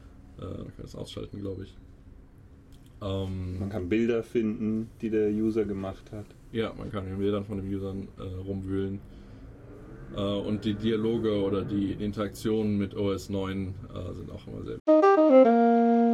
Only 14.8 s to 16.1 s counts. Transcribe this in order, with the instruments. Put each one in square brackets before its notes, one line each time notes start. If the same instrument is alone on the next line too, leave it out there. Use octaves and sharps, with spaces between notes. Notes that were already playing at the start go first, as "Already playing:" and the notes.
[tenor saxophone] D#4
G4
D#4
C4
A#3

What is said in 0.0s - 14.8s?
Äh, man kann das ausschalten, glaube ich. Ähm, Man kann Bilder finden, die der User gemacht hat. ja, man kann in den Bildern von den Usern äh, rumwühlen. Äh, und die Dialoge oder die Interaktionen mit OS 9 äh, sind auch immer sehr